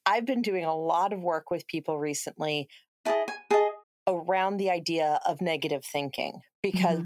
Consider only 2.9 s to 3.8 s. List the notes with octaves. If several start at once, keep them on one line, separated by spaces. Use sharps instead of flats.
E4 G#4 D#5 A5
G#5
G#4 D#5 A5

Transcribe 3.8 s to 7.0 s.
around the idea of negative thinking because mm-hmm.